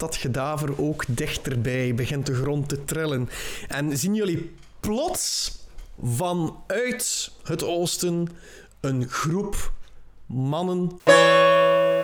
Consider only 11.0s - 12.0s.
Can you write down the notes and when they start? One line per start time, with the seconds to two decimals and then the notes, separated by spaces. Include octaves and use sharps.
11.07 E3 C#5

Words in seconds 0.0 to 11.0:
dat gedaver ook dichterbij, begint de grond te trillen. En zien jullie plots vanuit het oosten een groep mannen